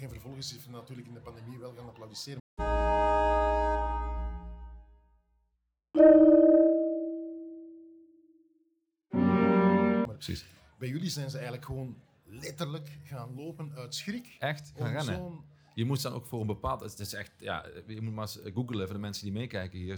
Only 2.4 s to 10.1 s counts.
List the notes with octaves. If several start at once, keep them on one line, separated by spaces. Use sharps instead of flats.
A#1 D#4 G#4
D#4 E4 D5 D#5
F#2 G3 A#3